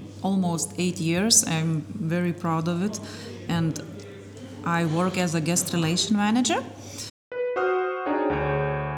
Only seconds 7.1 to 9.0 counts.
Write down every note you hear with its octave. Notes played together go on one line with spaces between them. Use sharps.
B4
F#4 C5 F#5 D#6 F6
D4 D#4 F#4 G#4 C#5 G5
D2 G#4 C#5 G6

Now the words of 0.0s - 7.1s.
almost eight years. I'm very proud of it, and I work as a guest relation manager.